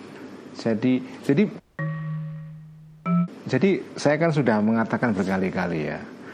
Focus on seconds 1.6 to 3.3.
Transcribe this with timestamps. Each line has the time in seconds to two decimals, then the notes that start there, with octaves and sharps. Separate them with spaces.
1.79 D#3
3.06 F3